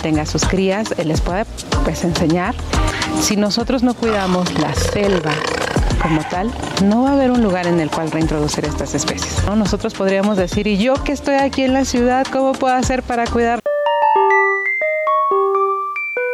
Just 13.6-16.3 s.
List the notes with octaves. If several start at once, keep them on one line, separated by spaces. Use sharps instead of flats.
D5
A#5
A5
G4
B6
C7
D#5
C#6
G4
D6
D7
B4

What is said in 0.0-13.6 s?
tenga sus crías, él les pueda pues enseñar. Si nosotros no cuidamos la selva, como tal, no va a haber un lugar en el cual reintroducir estas especies. Nosotros podríamos decir, y yo que estoy aquí en la ciudad, ¿cómo puedo hacer para cuidar